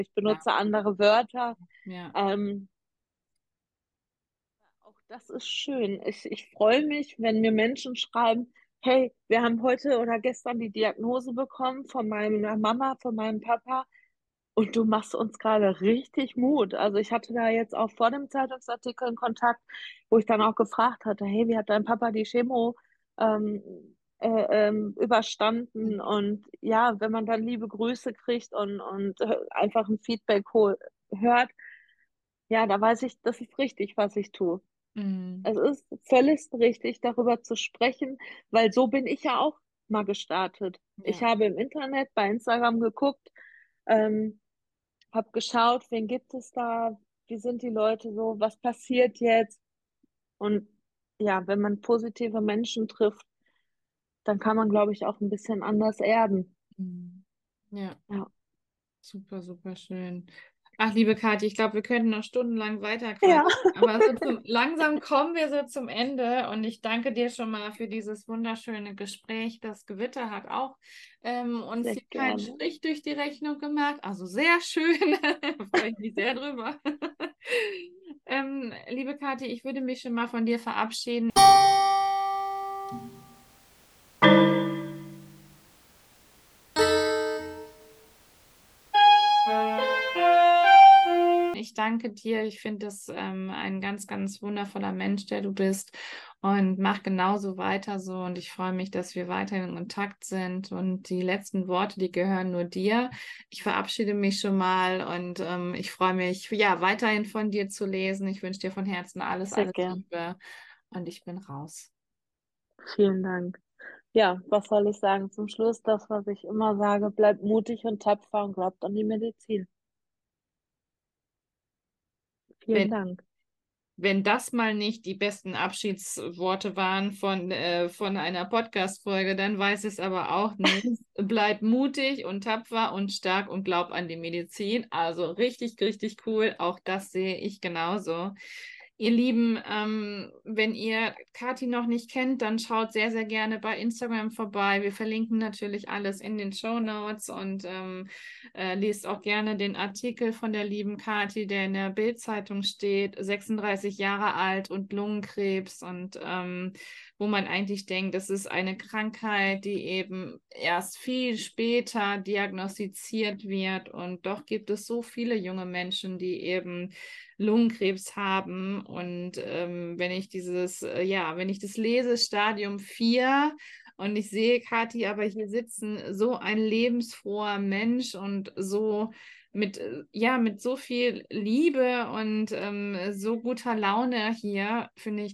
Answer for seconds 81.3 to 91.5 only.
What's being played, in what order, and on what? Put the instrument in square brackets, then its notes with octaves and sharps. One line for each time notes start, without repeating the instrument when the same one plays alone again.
[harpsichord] G4 A#5 C#6 D6
[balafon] D3 G3 D#4 E4 C5 D5
[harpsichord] D#4 A4 B5
[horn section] G#5
A3
C5
F4
G5
F4